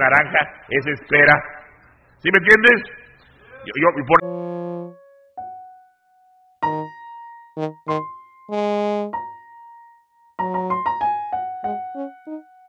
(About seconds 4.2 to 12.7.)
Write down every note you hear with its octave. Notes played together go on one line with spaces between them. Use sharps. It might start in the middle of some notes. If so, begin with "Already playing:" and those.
Already playing: F3 C#5
F#5
D#3 A#5
D#3
D#3 C6
G#3
A#5
F#3 A#5
A#5
C6
A#5
G#5
F#5
G#3 F#5
C#4
D#4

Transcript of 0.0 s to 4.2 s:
naranja, ese es pera. ¿Sí me entiendes? Yo, por